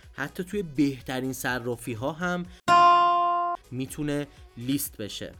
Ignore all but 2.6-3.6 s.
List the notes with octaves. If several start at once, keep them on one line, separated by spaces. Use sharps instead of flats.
F4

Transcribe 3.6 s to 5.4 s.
می‌تونه لیست بشه.